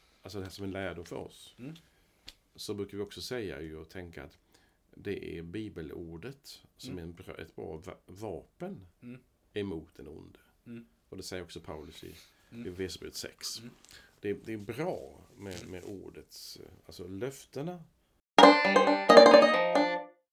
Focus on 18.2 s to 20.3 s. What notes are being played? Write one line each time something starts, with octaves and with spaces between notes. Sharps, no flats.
A#4
D4 C5
G3
C5
D4
A#3 D#5
D5
C5
D#4 D5
D#5
F3
D4